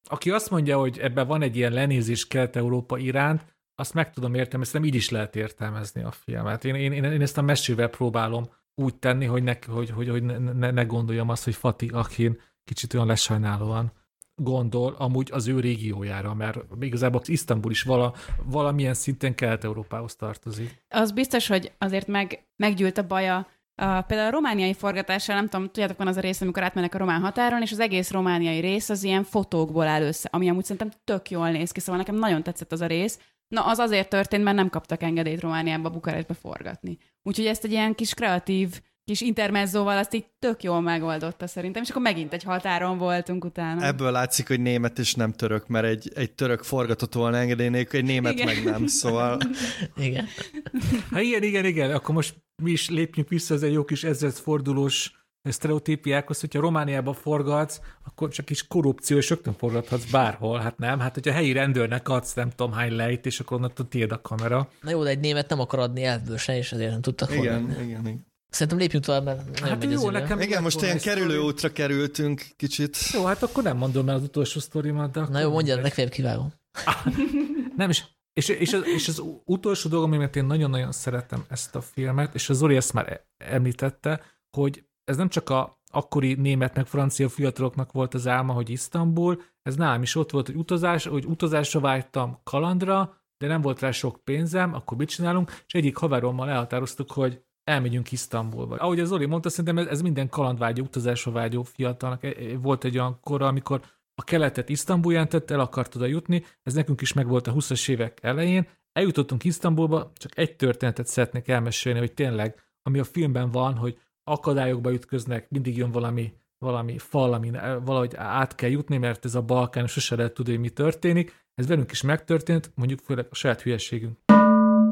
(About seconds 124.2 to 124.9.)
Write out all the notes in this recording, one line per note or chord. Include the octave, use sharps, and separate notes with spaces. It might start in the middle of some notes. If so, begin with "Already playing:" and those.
A3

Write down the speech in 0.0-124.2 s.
aki azt mondja, hogy ebben van egy ilyen lenézés Kelet-Európa iránt, azt meg tudom értelmezni, szerintem így is lehet értelmezni a filmet. Én, én, én ezt a mesével próbálom úgy tenni, hogy ne, hogy, hogy, hogy ne, ne gondoljam azt, hogy Fatih Akin kicsit olyan lesajnálóan gondol amúgy az ő régiójára, mert igazából Isztambul is vala, valamilyen szinten Kelet-Európához tartozik. Az biztos, hogy azért meg, meggyűlt a baja. A, például a romániai forgatással, nem tudom, tudjátok, van az a rész, amikor átmennek a román határon, és az egész romániai rész az ilyen fotókból áll össze, ami amúgy szerintem tök jól néz ki, szóval nekem nagyon tetszett az a rész. Na, az azért történt, mert nem kaptak engedélyt Romániába, Bukarestbe forgatni. Úgyhogy ezt egy ilyen kis kreatív kis intermezzóval azt így tök jól megoldotta szerintem, és akkor megint egy határon voltunk utána. Ebből látszik, hogy német és nem török, mert egy, egy török forgatott volna engedély nélkül, egy német Igen. meg nem, szóval Igen. Hát igen, igen, igen, akkor most mi is lépjünk vissza az egy jó kis ezredfordulós sztereotípiákhoz, hogyha Romániába forgatsz, akkor csak is korrupció, és rögtön forgathatsz bárhol, hát nem? Hát hogyha helyi rendőrnek adsz nem tudom hány lejt, és akkor onnantól tiéd a kamera. Na jó, de egy német nem akar adni elvből se, és ezért nem tudtak igen, forgatni. igen, igen. Szerintem lépjünk tovább, mert Hát megy jó, nekem... Igen, most ilyen kerülő sztori. útra kerültünk kicsit. Jó, hát akkor nem mondom el az utolsó sztorimat, de Na jó, mondjad, legfeljebb kivágom. Nem, és, és, és, az, és az utolsó dolgom, mert én nagyon-nagyon szeretem ezt a filmet, és az Zoli ezt már említette, hogy ez nem csak a akkori német meg francia fiataloknak volt az álma, hogy Isztambul, ez nálam is ott volt, hogy utazás, hogy utazásra vágytam kalandra, de nem volt rá sok pénzem, akkor mit csinálunk? És egyik haverommal elhatároztuk, hogy elmegyünk Isztambulba. Ahogy az Zoli mondta, szerintem ez, ez minden kalandvágyó, utazásra vágyó fiatalnak E- e- volt egy olyan kor, amikor a keletet Isztambul jelentette, el akart oda jutni, ez nekünk is megvolt a 20-as évek elején. Eljutottunk Isztambulba, csak egy történetet szeretnék elmesélni, hogy tényleg, ami a filmben van, hogy akadályokba ütköznek, mindig jön valami, valami fal, amin el- valahogy át kell jutni, mert ez a Balkán, sose lehet tudni, hogy mi történik. Ez velünk is megtörtént, mondjuk főleg a saját hülyeségünk